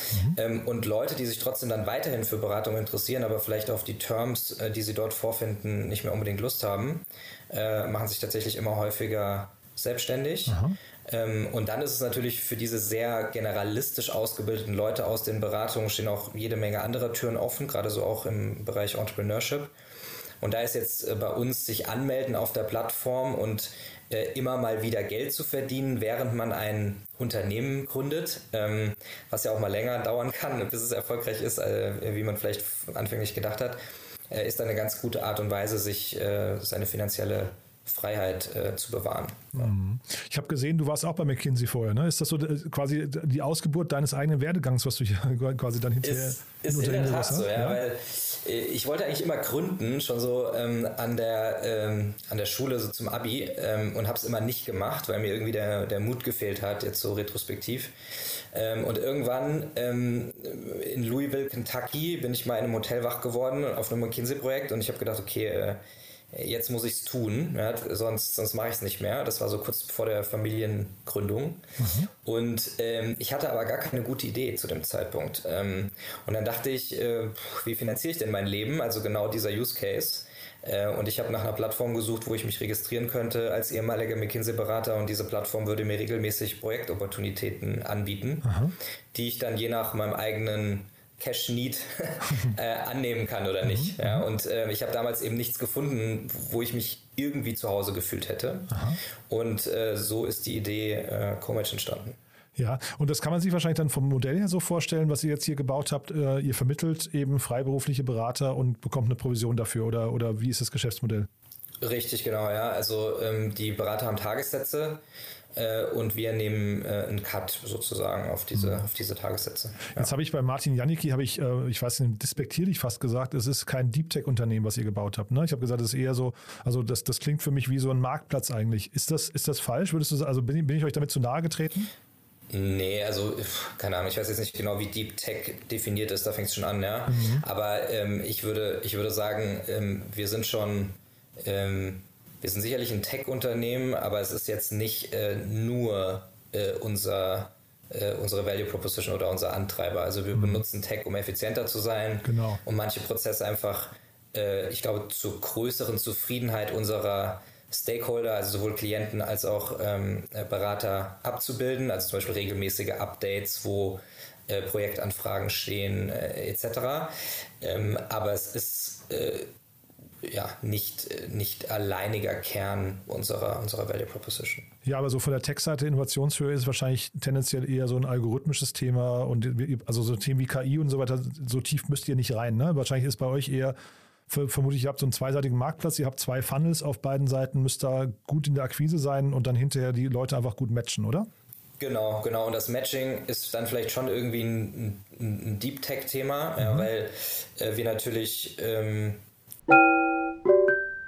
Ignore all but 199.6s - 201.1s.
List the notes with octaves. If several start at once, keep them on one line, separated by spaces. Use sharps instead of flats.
E4 B4 C#5 G5 F6 D#7
F#4 G4 D5
G6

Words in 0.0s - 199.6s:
Mhm. Ähm, und Leute, die sich trotzdem dann weiterhin für Beratung interessieren, aber vielleicht auf die Terms, äh, die sie dort vorfinden, nicht mehr unbedingt Lust haben, äh, machen sich tatsächlich immer häufiger selbstständig. Ähm, und dann ist es natürlich für diese sehr generalistisch ausgebildeten Leute aus den Beratungen stehen auch jede Menge anderer Türen offen, gerade so auch im Bereich Entrepreneurship. Und da ist jetzt äh, bei uns sich anmelden auf der Plattform und äh, immer mal wieder Geld zu verdienen, während man ein Unternehmen gründet, ähm, was ja auch mal länger dauern kann, bis es erfolgreich ist, äh, wie man vielleicht anfänglich gedacht hat, äh, ist eine ganz gute Art und Weise, sich äh, seine finanzielle Freiheit äh, zu bewahren. Mhm. Ich habe gesehen, du warst auch bei McKinsey vorher. Ne? Ist das so äh, quasi die Ausgeburt deines eigenen Werdegangs, was du hier quasi dann hinterher ist, ist in der Tat so, ja, ja, weil äh, ich wollte eigentlich immer gründen, schon so ähm, an, der, ähm, an der Schule so zum Abi ähm, und habe es immer nicht gemacht, weil mir irgendwie der, der Mut gefehlt hat, jetzt so retrospektiv. Ähm, und irgendwann ähm, in Louisville, Kentucky, bin ich mal in einem Hotel wach geworden auf einem McKinsey-Projekt und ich habe gedacht, okay, äh, jetzt muss ich es tun, ja, sonst, sonst mache ich es nicht mehr. Das war so kurz vor der Familiengründung. Mhm. Und ähm, ich hatte aber gar keine gute Idee zu dem Zeitpunkt. Ähm, und dann dachte ich, äh, wie finanziere ich denn mein Leben? Also genau dieser Use Case. Äh, und ich habe nach einer Plattform gesucht, wo ich mich registrieren könnte als ehemaliger McKinsey-Berater. Und diese Plattform würde mir regelmäßig Projektopportunitäten anbieten, mhm. die ich dann je nach meinem eigenen Cash Need äh, annehmen kann oder nicht. Mhm. Ja, und äh, ich habe damals eben nichts gefunden, wo ich mich irgendwie zu Hause gefühlt hätte. Aha. Und äh, so ist die Idee äh, Comatch entstanden. Ja, und das kann man sich wahrscheinlich dann vom Modell her so vorstellen, was ihr jetzt hier gebaut habt. Äh, ihr vermittelt eben freiberufliche Berater und bekommt eine Provision dafür oder, oder wie ist das Geschäftsmodell? Richtig, genau, ja. Also ähm, die Berater haben Tagessätze äh, und wir nehmen äh, einen Cut sozusagen auf diese, mhm. auf diese Tagessätze. Ja. Jetzt habe ich bei Martin Janicki, habe ich, äh, ich weiß nicht, despektierlich fast gesagt, es ist kein Deep Tech-Unternehmen, was ihr gebaut habt. Ne? Ich habe gesagt, es ist eher so, also das, das klingt für mich wie so ein Marktplatz eigentlich. Ist das, ist das falsch? Würdest du also bin, bin ich euch damit zu nahe getreten? Nee, also keine Ahnung, ich weiß jetzt nicht genau, wie Deep Tech definiert ist, da fängt es schon an, ja. Mhm. Aber ähm, ich, würde, ich würde sagen, ähm, wir sind schon ähm, wir sind sicherlich ein Tech-Unternehmen, aber es ist jetzt nicht äh, nur äh, unser, äh, unsere Value Proposition oder unser Antreiber. Also wir mhm. benutzen Tech, um effizienter zu sein, genau. um manche Prozesse einfach, äh, ich glaube, zur größeren Zufriedenheit unserer Stakeholder, also sowohl Klienten als auch ähm, äh, Berater abzubilden, also zum Beispiel regelmäßige Updates, wo äh, Projektanfragen stehen, etc. Ähm, aber es ist ja, nicht, nicht alleiniger Kern unserer, unserer Value Proposition. Ja, aber so von der Tech-Seite Innovationshöhe ist wahrscheinlich tendenziell eher so ein algorithmisches Thema und also so Themen wie KI und so weiter, so tief müsst ihr nicht rein. Ne? Wahrscheinlich ist bei euch eher, vermutlich, ihr habt so einen zweiseitigen Marktplatz, ihr habt zwei Funnels auf beiden Seiten, müsst da gut in der Akquise sein und dann hinterher die Leute einfach gut matchen, oder? Genau, genau. Und das Matching ist dann vielleicht schon irgendwie ein, ein Deep Tech-Thema, mhm. ja, weil äh, wir natürlich ähm,